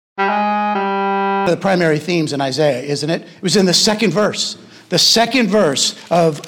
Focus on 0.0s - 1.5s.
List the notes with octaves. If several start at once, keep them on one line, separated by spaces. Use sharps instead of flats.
G3
G#3
G3